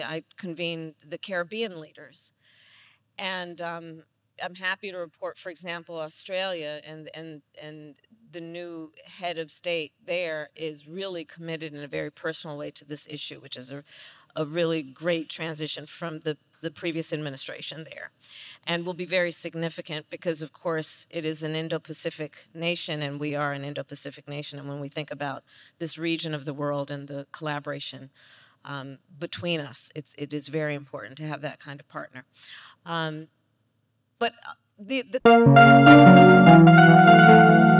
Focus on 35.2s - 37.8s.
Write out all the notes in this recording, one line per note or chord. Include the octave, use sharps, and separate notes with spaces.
A#3 F5
C#3
F5
C#3
D4 F5
F#3
F5
F#3
E3 F5
E3 F5
F#5
E3
A3 F5
F#5
A3 F5
E3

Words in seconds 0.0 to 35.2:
I convened the Caribbean leaders. And um, I'm happy to report, for example, Australia and and and the new head of state there is really committed in a very personal way to this issue, which is a, a really great transition from the the previous administration there, and will be very significant because, of course, it is an Indo-Pacific nation, and we are an Indo-Pacific nation. And when we think about this region of the world and the collaboration um, between us, it's it is very important to have that kind of partner. Um, but uh, the the